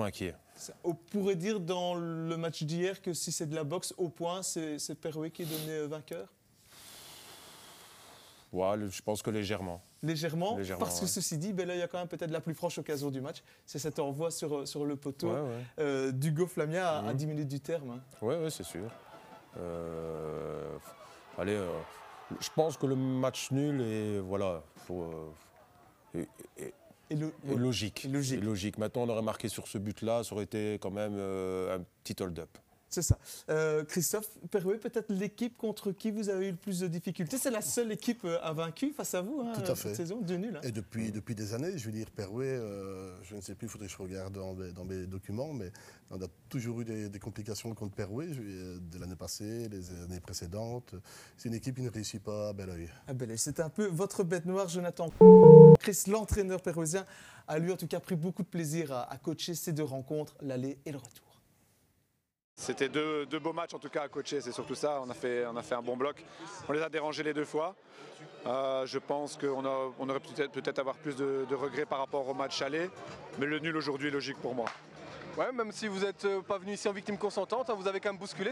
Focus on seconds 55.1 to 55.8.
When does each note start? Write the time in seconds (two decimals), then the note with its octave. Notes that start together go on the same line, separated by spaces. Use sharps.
55.21 F#3 A4
55.43 D#3 A#4